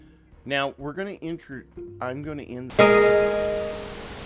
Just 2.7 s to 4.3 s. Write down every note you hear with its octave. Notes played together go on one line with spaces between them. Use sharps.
G#3 A#4 D#5